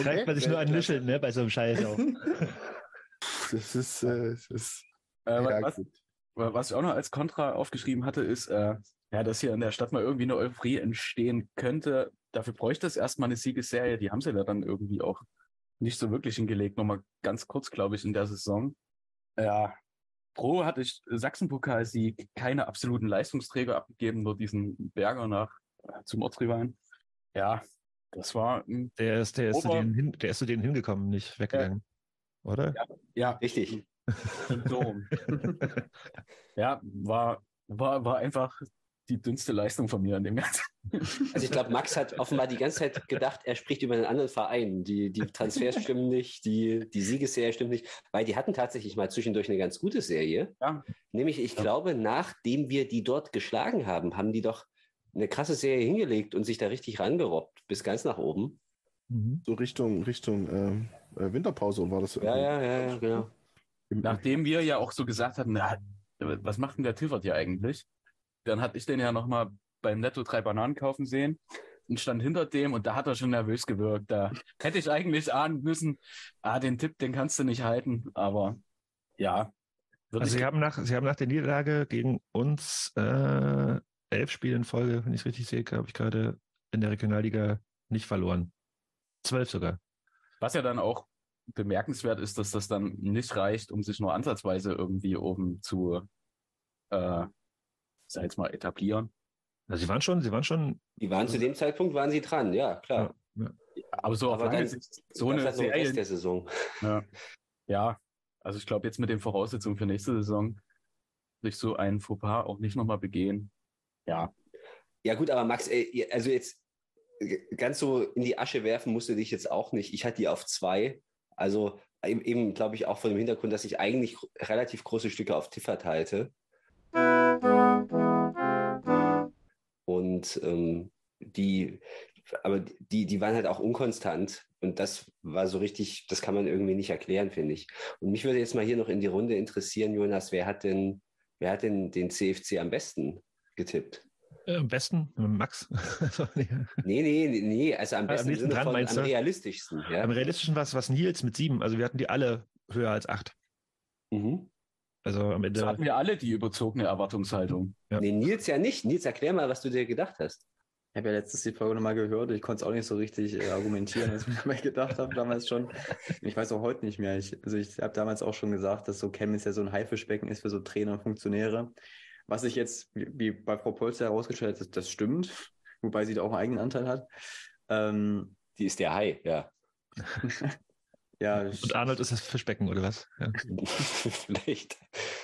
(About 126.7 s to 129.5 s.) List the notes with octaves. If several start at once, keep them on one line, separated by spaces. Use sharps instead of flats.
B2 B3 E4 B4
G#2 G#3 B3
E3 G#3 B3
C3 G#3 C4 F4
G#2 E3 B3 D4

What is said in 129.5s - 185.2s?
Und ähm, die, aber die, die waren halt auch unkonstant. Und das war so richtig, das kann man irgendwie nicht erklären, finde ich. Und mich würde jetzt mal hier noch in die Runde interessieren, Jonas, wer hat denn, wer hat denn den CFC am besten getippt? Äh, am besten, äh, Max. Nee, nee, nee, nee, also am Am besten nächsten Sinne dran, von am du? realistischsten. Ja? Am realistischen war es was Nils mit sieben. Also wir hatten die alle höher als acht. Mhm. Also am Ende. So hatten wir alle die überzogene Erwartungshaltung. Nee, Nils ja nicht. Nils, erklär mal, was du dir gedacht hast. Ich habe ja letztens die Folge nochmal gehört. Ich konnte es auch nicht so richtig äh, argumentieren, was ich mir dabei gedacht habe damals schon. Ich weiß auch heute nicht mehr. Ich, also ich habe damals auch schon gesagt, dass so Chemnitz ja so ein Haifischbecken ist für so Trainer und Funktionäre. Was ich jetzt, wie, wie bei Frau Polster herausgestellt hat, das, das stimmt. Wobei sie da auch einen eigenen Anteil hat. Ähm, Die ist der Hai, ja. ja, Und Arnold ist das Fischbecken, oder was? Ja. Vielleicht.